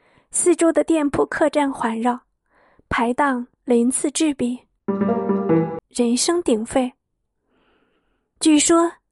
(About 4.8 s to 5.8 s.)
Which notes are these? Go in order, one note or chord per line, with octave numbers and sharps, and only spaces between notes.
G3
G3
A#3
G3
E3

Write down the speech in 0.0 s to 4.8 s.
四周的店铺客栈环绕，排档鳞次栉比。